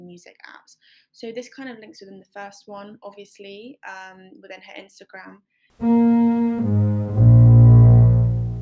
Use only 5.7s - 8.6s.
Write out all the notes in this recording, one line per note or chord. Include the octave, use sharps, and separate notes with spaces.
A#3
G#2
A#1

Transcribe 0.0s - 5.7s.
music apps? So this kind of links within the first one, obviously, um, within her Instagram.